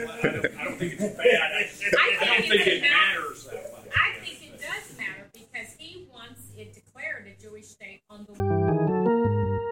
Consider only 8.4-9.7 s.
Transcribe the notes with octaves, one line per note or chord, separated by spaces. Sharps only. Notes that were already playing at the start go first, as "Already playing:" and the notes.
Already playing: G2 G4
E3
D#3 G#4
F#3 A4
A#3 A#4
G#2
G2